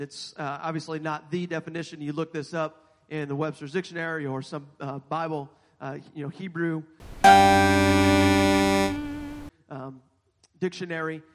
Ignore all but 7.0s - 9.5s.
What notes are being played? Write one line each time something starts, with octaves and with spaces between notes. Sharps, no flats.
F#2 G3 D4 F5 G5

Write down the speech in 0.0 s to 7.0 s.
It's uh, obviously not the definition. You look this up in the Webster's Dictionary or some uh, Bible, uh, you know, Hebrew